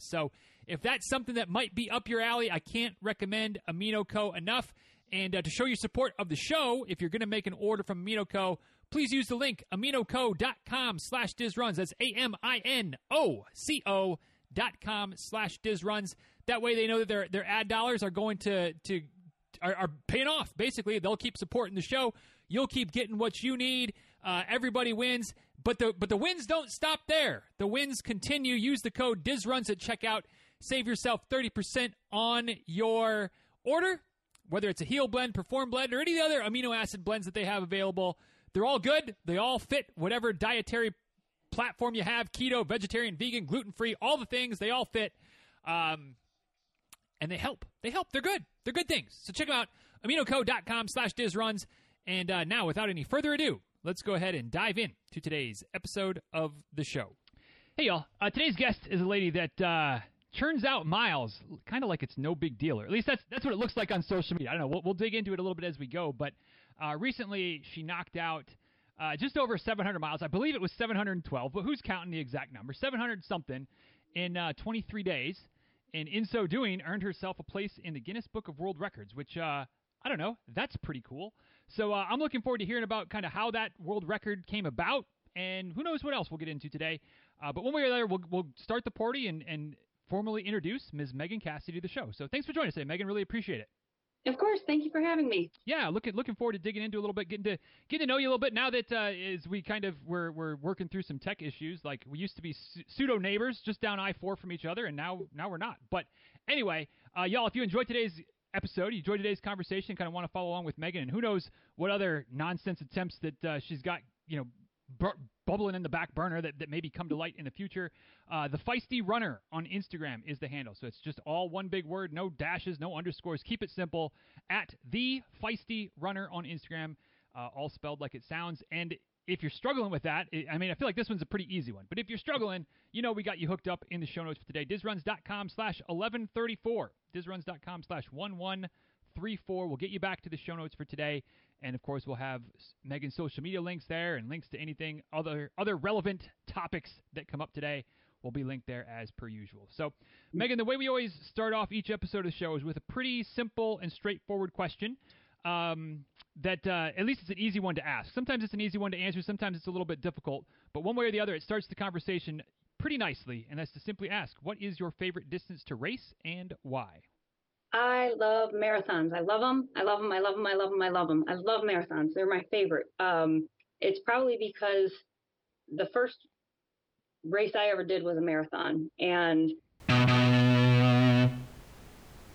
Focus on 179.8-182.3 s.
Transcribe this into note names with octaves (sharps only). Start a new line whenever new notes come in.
B2
B2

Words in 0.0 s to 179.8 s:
So, if that's something that might be up your alley, I can't recommend Amino Co enough. And uh, to show your support of the show, if you're going to make an order from AminoCo, please use the link aminoco.com slash dizruns. That's A-M-I-N-O-C-O dot com slash dizruns. That way they know that their, their ad dollars are going to, to are, are, paying off. Basically, they'll keep supporting the show. You'll keep getting what you need. Uh, everybody wins, but the but the wins don't stop there. The wins continue. Use the code DizRuns at checkout. Save yourself thirty percent on your order whether it's a heal blend, perform blend, or any other amino acid blends that they have available. They're all good. They all fit whatever dietary platform you have keto, vegetarian, vegan, gluten free, all the things. They all fit. Um, and they help. They help. They're good. They're good things. So check them out aminoco.com slash dizruns. And uh, now, without any further ado, let's go ahead and dive in to today's episode of the show. Hey, y'all. Uh, today's guest is a lady that. Uh, churns out miles, kind of like it's no big deal, or at least that's that's what it looks like on social media. I don't know. We'll, we'll dig into it a little bit as we go, but uh, recently she knocked out uh, just over 700 miles. I believe it was 712, but who's counting the exact number? 700 something in uh, 23 days, and in so doing, earned herself a place in the Guinness Book of World Records, which. Uh, I don't know. That's pretty cool. So uh, I'm looking forward to hearing about kind of how that world record came about, and who knows what else we'll get into today. Uh, but one way or another, we'll, we'll start the party and, and formally introduce Ms. Megan Cassidy to the show. So thanks for joining us today, Megan. Really appreciate it. Of course, thank you for having me. Yeah, looking looking forward to digging into a little bit, getting to getting to know you a little bit. Now that uh, as we kind of we're we're working through some tech issues, like we used to be pseudo neighbors just down I four from each other, and now now we're not. But anyway, uh, y'all, if you enjoyed today's episode, you enjoyed today's conversation, kind of want to follow along with Megan, and who knows what other nonsense attempts that uh, she's got, you know, bubbling in the back burner that, that maybe come to light in the future. Uh, the Feisty Runner on Instagram is the handle. So it's just all one big word, no dashes, no underscores. Keep it simple. At the Feisty Runner on Instagram, uh, all spelled like it sounds. And if you're struggling with that, I mean, I feel like this one's a pretty easy one. But if you're struggling, you know we got you hooked up in the show notes for today. Dizruns.com slash 1134. Dizruns.com slash 1134. 833-434. We'll get you back to the show notes for today. And of course, we'll have Megan's social media links there and links to anything other other relevant topics that come up today will be linked there as per usual. So, Megan, the way we always start off each episode of the show is with a pretty simple and straightforward question. Um, that uh, at least it's an easy one to ask. Sometimes it's an easy one to answer. Sometimes it's a little bit difficult. But one way or the other, it starts the conversation pretty nicely, and that's to simply ask, "What is your favorite distance to race and why?" I love marathons. I love them. I love them. I love them. I love them. I love them. I love marathons. They're my favorite. Um, it's probably because the first race I ever did was a marathon, and